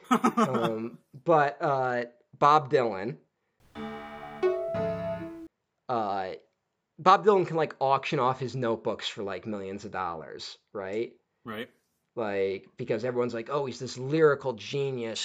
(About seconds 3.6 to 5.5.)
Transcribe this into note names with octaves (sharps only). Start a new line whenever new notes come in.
D2 A3
F#5
F#4 G#4 D#5 E5
D#2 G#2 C#3 F3 G#3 A4
E4